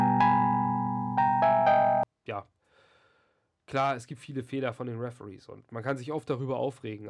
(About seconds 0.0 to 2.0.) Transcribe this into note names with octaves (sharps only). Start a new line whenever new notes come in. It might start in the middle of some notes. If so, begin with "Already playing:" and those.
Already playing: B2 G3 B3 G5 G#5 A#5
G#5 B5
G5 A#5
E5 G#5
D#5 G5